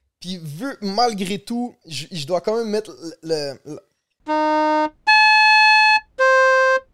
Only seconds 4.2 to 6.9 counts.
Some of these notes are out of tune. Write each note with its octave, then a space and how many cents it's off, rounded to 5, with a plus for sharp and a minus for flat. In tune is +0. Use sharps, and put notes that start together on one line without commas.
D#4 -25
A5 -40
C5 +5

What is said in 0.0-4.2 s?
puis vu, malgré tout, je, je dois quand même mettre le, le-